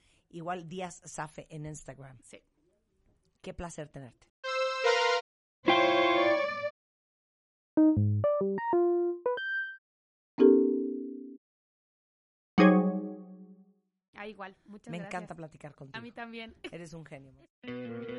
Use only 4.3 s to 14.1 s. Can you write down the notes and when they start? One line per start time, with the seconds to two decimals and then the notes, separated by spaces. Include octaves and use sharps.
4.44 C5 E6
4.83 A#4 B4 F5 A#5 C6 F6
5.68 E4 F4 C5 C#5 G5 C#6
6.15 D5
7.77 D#4
7.97 G#2
8.24 D5
8.41 G3
8.58 A#5
8.73 F4
9.26 B4
9.37 G6
10.38 B3 C#4 D#4 G4 A4 A#4
12.58 F#3 G3 D#4 G#4 C5 C#5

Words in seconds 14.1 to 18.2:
ah, igual. Muchas Me gracias. encanta platicar contigo. A mí también. Eres un genio.